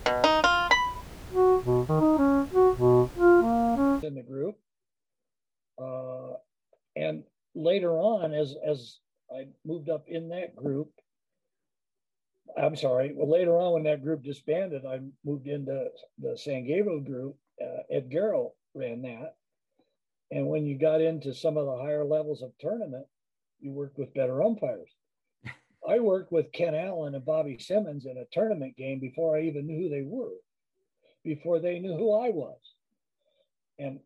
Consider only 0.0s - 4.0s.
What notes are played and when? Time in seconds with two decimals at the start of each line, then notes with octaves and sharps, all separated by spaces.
0.06 B2
0.24 D#4
0.44 F4
0.71 B5
1.32 F#4
1.65 B2
1.88 D#3
2.00 D#4
2.18 C#4
2.53 F#4
2.75 B2
3.18 F4
3.42 A#3
3.76 C#4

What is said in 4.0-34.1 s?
in the group. Uh, and later on, as as I moved up in that group, I'm sorry. Well, later on, when that group disbanded, I moved into the San Gabriel group. Uh, Ed Garrow ran that, and when you got into some of the higher levels of tournament, you worked with better umpires. I worked with Ken Allen and Bobby Simmons in a tournament game before I even knew who they were, before they knew who I was. And